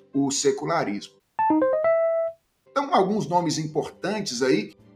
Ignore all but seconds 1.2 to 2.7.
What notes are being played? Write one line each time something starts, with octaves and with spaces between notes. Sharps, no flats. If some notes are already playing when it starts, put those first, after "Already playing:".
A5
D#4
C5
D#5
E5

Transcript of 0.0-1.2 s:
o secularismo.